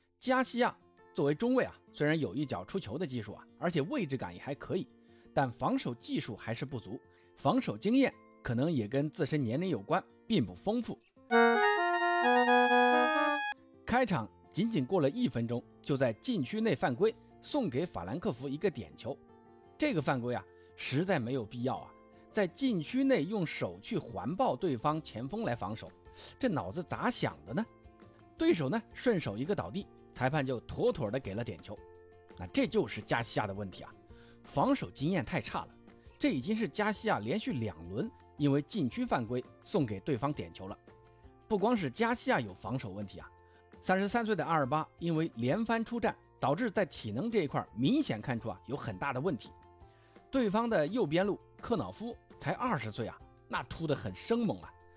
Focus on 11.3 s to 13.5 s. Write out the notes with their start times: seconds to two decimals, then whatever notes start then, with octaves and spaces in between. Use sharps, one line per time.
11.31 A#3 F#5
11.55 G#4
11.62 A#5
11.77 F4
11.93 A#5
12.00 F4
12.23 B3 G#5
12.35 A#5
12.46 B3 G#5
12.69 B3
12.92 D#4
13.15 D4